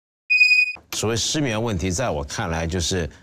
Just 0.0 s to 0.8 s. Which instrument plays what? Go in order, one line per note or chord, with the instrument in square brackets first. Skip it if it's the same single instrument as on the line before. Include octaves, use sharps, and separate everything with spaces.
[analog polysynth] D#7